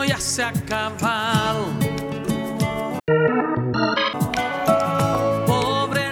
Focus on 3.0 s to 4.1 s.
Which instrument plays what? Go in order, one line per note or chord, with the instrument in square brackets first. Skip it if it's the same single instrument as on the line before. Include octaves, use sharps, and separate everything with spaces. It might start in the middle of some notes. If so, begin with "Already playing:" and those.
[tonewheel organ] D#3 A#4
B3 A4
D#4
B2
A3 D#4 F6
C#5 B5 C6 D#6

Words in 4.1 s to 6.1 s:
Pobre